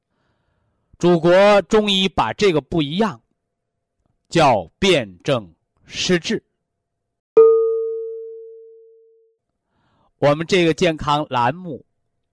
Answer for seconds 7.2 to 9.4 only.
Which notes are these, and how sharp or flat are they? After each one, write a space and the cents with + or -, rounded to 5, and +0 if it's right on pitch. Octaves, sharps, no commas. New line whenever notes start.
A4 +45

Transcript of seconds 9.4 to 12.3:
我们这个健康栏目